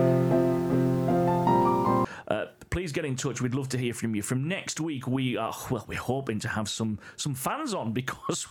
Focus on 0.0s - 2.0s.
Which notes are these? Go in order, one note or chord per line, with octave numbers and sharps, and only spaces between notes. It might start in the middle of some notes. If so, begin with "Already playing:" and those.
Already playing: C3 F3 C4 E5
C3 F3 C4 E5
C3 F3 C4
C3 F3 C4 F5
A5
A#2 G3 C4 A#5
D6
A#2 G3 C4 C6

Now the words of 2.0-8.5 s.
Uh, please get in touch. We'd love to hear from you. From next week, we are, well, we're hoping to have some, some fans on because